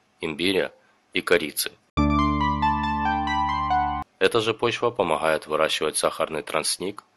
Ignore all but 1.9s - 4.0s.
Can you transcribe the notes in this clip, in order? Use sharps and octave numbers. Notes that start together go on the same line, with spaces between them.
D2 D3 A3 D4 D6
D6
C6
B5
A5
A5
G5
B5
C6
F#5